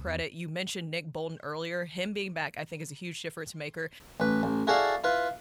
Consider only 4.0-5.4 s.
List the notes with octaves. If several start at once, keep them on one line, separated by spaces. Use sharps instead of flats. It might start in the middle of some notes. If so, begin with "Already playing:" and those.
A1 B4
A1
E4 F#4 G#4 A4 D5 F5
E4 F4 B4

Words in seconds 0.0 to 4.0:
credit. You mentioned Nick Bolton earlier. Him being back, I think, is a huge difference maker.